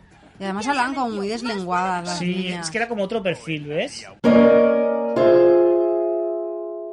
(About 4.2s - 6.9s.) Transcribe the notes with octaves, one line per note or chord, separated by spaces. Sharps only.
A#3 C#4 A#4 D5 D#5
F4 G#4 C5 E5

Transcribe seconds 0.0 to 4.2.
Y además hablaban como muy deslenguadas las Sí, niñas. es que era como otro perfil, ¿ves?